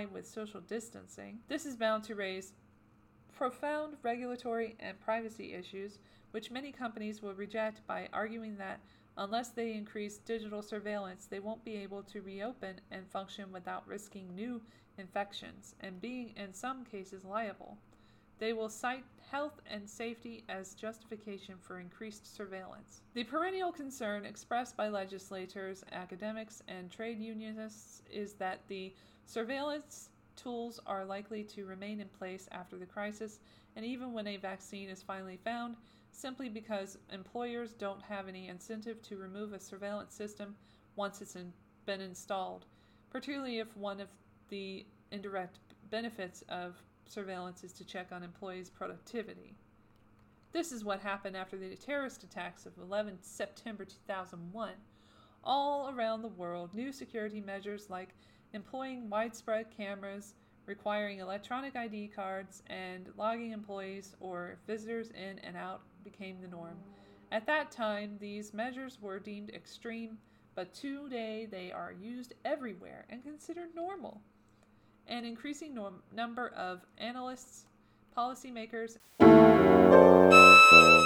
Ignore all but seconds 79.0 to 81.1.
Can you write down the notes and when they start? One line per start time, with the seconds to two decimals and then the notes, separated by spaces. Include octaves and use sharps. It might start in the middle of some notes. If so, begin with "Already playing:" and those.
79.20 D#2 A3 E4
79.59 F#2
79.91 A4 C5 D5
80.32 E6
80.71 E2